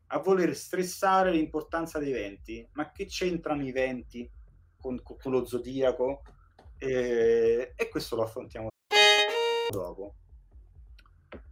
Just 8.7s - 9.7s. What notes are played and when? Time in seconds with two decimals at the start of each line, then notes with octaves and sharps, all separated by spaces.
8.92 G#4 D#5
9.29 A#4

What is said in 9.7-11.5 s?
dopo.